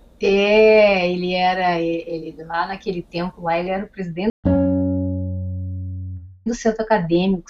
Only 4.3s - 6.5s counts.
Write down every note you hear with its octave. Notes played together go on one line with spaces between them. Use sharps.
F#2 C#4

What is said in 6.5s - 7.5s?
do centro acadêmico,